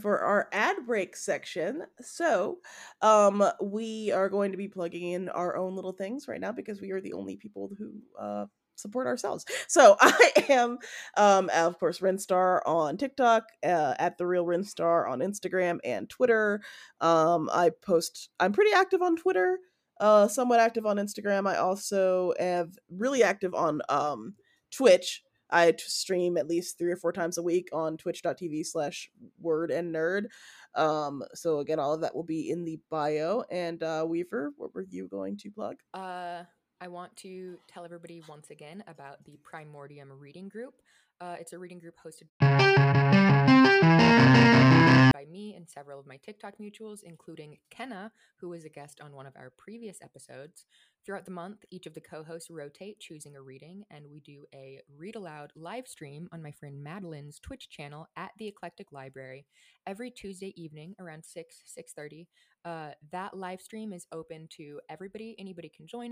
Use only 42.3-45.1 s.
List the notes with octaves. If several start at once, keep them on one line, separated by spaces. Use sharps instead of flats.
C#3
G4
C#3
C#3
G3
C#3
C4
G4
E3
A#3
C3
A#3
C3
E3
C3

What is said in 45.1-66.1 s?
by me and several of my TikTok mutuals, including Kenna, who was a guest on one of our previous episodes. Throughout the month, each of the co hosts rotate choosing a reading, and we do a read aloud live stream on my friend Madeline's Twitch channel at the Eclectic Library every Tuesday evening around 6, 6.30. Uh, that live stream is open to everybody. Anybody can join